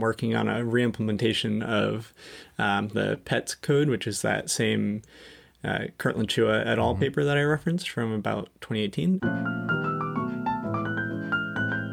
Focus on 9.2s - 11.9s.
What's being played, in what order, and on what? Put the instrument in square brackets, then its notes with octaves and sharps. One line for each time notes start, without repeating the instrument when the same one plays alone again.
[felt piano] A#2 F3 A3 C#4 F4 [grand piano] F#6
[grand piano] F6
[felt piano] D#3 G3 B3 [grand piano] F6
[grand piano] E6
D6
[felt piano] B2 F#3 A3 [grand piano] C#6
[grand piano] A5
[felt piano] A2 E3 G#3 B3 E4
[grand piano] D6
F#6
G6
[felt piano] E3 G#3 C#4
[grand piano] F6
[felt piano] A2 E3 G#3 C4 [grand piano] F#6
[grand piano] G6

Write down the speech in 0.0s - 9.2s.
working on a reimplementation of um, the PETS code, which is that same uh, Kurtland Chua et al. Mm-hmm. paper that I referenced from about 2018.